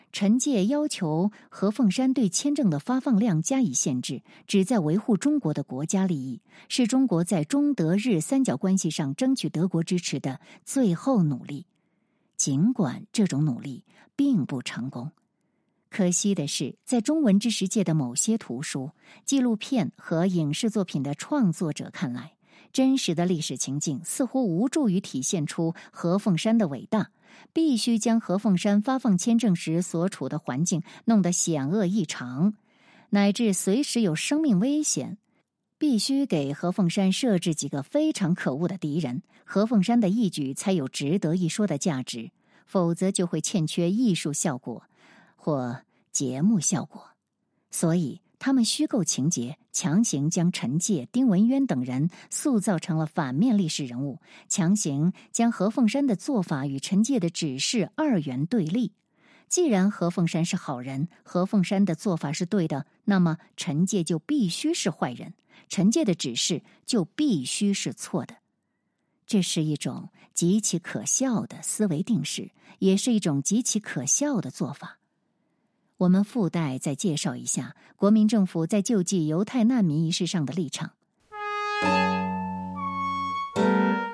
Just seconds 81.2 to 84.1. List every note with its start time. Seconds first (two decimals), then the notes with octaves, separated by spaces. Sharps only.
81.33 G#4
81.82 F#2 A5
82.78 C#6
83.56 G3 A3 B3 A#4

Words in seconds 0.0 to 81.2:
陈介要求何凤山对签证的发放量加以限制，旨在维护中国的国家利益，是中国在中德日三角关系上争取德国支持的最后努力。尽管这种努力并不成功，可惜的是，在中文知识界的某些图书、纪录片和影视作品的创作者看来。真实的历史情境似乎无助于体现出何凤山的伟大，必须将何凤山发放签证时所处的环境弄得险恶异常，乃至随时有生命危险。必须给何凤山设置几个非常可恶的敌人，何凤山的义举才有值得一说的价值，否则就会欠缺艺术效果或节目效果。所以。他们虚构情节，强行将陈介、丁文渊等人塑造成了反面历史人物，强行将何凤山的做法与陈介的指示二元对立。既然何凤山是好人，何凤山的做法是对的，那么陈介就必须是坏人，陈介的指示就必须是错的。这是一种极其可笑的思维定式，也是一种极其可笑的做法。我们附带再介绍一下国民政府在救济犹太难民一事上的立场。